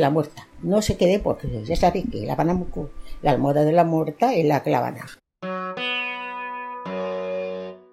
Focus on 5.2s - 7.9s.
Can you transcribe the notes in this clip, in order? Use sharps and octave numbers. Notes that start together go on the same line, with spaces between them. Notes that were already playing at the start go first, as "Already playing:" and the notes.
F#3
B3
F#2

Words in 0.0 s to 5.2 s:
la muerta. No se quede porque ya sabéis que la van a la almohada de la muerta es la que la van a.